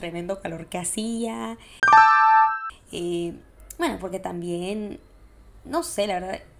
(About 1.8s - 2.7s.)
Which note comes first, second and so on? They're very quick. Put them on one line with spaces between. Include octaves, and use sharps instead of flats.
G6 D6 A5 E6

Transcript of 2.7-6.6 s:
Eh, bueno, porque también, no sé, la verdad,